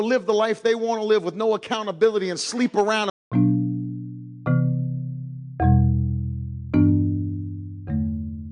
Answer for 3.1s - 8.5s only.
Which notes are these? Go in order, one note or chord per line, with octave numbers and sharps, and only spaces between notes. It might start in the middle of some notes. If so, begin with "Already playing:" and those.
B2 F#3 B3 D4
C3 E3 B3
E2 B2 G3
G2 E3 B3 D4
E2 D3 A3